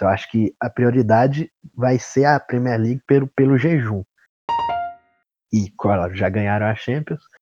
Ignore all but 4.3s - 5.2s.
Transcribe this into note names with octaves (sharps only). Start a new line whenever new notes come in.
A#5
A#5
F5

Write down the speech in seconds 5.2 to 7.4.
E claro, já ganharam a Champions,